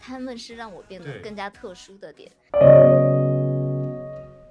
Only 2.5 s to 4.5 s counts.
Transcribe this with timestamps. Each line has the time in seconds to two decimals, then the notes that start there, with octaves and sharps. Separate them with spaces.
2.54 D5
2.61 C#3 F#3 B3 C#5 D#5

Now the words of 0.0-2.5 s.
他们是让我变得更加特殊的点，